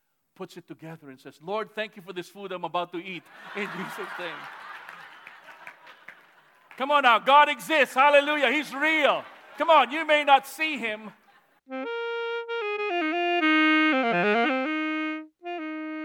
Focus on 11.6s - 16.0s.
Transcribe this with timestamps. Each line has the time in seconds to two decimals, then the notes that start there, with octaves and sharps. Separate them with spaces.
11.69 C4
11.85 A#4
12.46 A#4
12.62 G#4
12.78 G#4
12.90 F4
13.02 D#4
13.13 F4
13.41 D#4
13.93 C4
14.03 A#3
14.13 F3
14.24 G#3
14.35 A#3
14.45 D#4
14.49 C4
14.66 D#4
15.43 F4
15.59 D#4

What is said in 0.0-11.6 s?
puts it together, and says, Lord, thank you for this food I'm about to eat in Jesus' name. Come on now, God exists. Hallelujah. He's real. Come on, you may not see him,